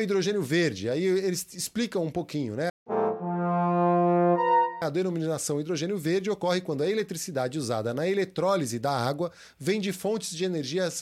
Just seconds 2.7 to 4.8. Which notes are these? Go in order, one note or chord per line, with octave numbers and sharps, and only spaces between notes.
A2 F3 G#3 A#3 G4 A4
F3
B4 A#5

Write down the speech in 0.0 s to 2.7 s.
o hidrogênio verde? Aí eles explicam um pouquinho, né?